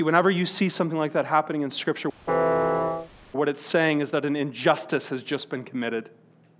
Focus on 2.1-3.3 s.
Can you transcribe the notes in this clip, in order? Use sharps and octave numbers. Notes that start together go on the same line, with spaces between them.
F2 C3 E3